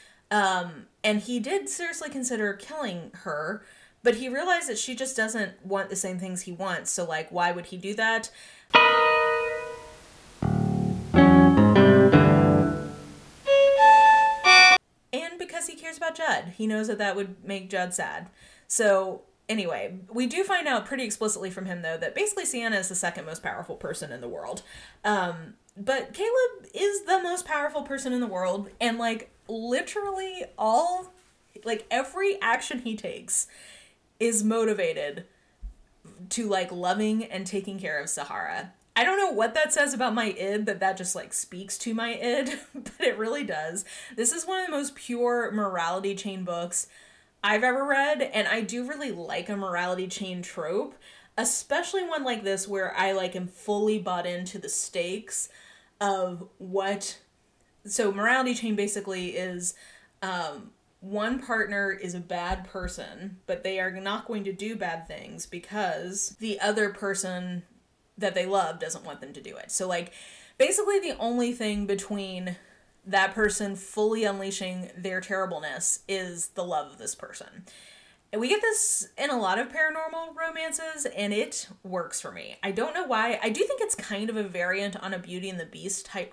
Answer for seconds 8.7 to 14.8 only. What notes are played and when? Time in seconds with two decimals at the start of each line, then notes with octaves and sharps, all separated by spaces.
8.75 A#4 B4 D#5 B5
10.42 D1
11.14 E2 F#3 C#4
11.57 G#2
11.76 G#2 C3 G3
12.12 D2 G2 D3 E3
13.46 C#5
13.78 A5
14.45 F#4 D6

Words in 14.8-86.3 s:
And because he cares about Judd, he knows that that would make Judd sad. So Anyway, we do find out pretty explicitly from him, though, that basically Sienna is the second most powerful person in the world. Um, but Kaleb is the most powerful person in the world, and like literally all, like every action he takes is motivated to like loving and taking care of Sahara. I don't know what that says about my id that that just like speaks to my id, but it really does. This is one of the most pure morality chain books I've ever read, and I do really like a morality chain trope, especially one like this where I like am fully bought into the stakes of what. So morality chain basically is um, one partner is a bad person, but they are not going to do bad things because the other person that they love doesn't want them to do it. So like basically the only thing between that person fully unleashing their terribleness is the love of this person. And we get this in a lot of paranormal romances, and it works for me. I don't know why. I do think it's kind of a variant on a Beauty and the Beast type